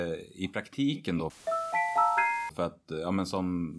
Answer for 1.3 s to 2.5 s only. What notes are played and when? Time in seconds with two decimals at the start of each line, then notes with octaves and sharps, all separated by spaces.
1.47 E5 E6
1.72 F5 A5 B6 D7
1.96 F5 A5 A#5 E6
2.17 A#5 F6 G6 G#6 C7 D#7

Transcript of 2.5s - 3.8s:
För att ja, men som,